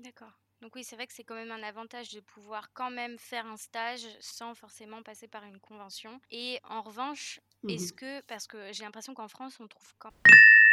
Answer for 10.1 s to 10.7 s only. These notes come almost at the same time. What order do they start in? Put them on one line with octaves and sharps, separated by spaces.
A#6 E7 A6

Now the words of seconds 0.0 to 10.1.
D'accord. Donc oui, c'est vrai que c'est quand même un avantage de pouvoir quand même faire un stage sans forcément passer par une convention. Et en revanche, mmh est-ce que, parce que j'ai l'impression qu'en France, on trouve quand